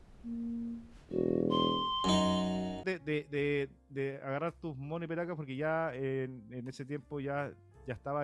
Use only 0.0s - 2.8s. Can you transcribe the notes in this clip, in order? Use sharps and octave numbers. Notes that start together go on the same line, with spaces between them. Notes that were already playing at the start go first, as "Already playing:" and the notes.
A#3
E1 F#4
C6
F#2 F#3 D#4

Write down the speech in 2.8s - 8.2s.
de, agarrar tus monos y petacas, porque ya en, ese tiempo ya, ya estaba